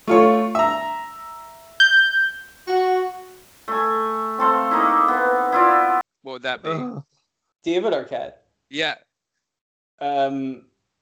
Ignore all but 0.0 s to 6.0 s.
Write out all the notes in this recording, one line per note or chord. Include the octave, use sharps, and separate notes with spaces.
A3 F4 C#5
E5 A#5
G6
F#4
A3 G#5
C4 A4 C5 F5
A#3 D#4 E4
B3
E4 F4 D5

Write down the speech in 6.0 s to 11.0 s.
What would that be? David Arquette. yeah, Um,